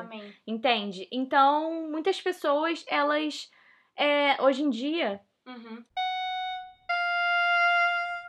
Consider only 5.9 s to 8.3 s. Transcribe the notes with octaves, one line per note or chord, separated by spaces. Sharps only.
F#5
F5